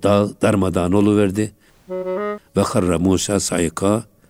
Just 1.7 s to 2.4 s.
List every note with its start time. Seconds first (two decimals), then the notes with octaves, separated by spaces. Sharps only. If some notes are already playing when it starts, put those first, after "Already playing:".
1.90 F#3
2.04 F#3
2.17 G#3